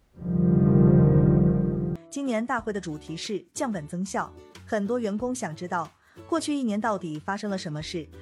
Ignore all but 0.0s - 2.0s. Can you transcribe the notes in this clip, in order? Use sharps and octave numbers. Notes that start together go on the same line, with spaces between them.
F1 C#2 D3 D#3 F3 G3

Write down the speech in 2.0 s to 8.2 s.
今年大会的主题是降本增效，很多员工想知道过去一年到底发生了什么事，